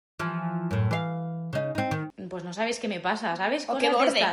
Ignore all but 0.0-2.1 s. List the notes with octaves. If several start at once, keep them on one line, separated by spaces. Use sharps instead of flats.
E3 F3
F#2 A2
E3 F5
C#3 D#4
C4 D#4
D#3